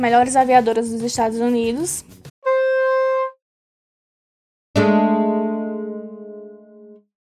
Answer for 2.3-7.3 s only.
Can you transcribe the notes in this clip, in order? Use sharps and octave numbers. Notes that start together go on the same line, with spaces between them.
C5
G#3 A3 D4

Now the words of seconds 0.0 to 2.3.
melhores aviadoras dos Estados Unidos,